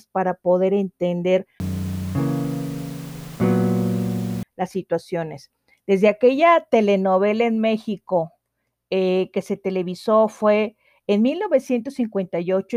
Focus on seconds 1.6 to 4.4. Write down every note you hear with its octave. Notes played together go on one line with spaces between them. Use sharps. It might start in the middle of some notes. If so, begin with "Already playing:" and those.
Already playing: F#2 D#3 G#3
C#3 E3 A#3
A#2 F#3 B3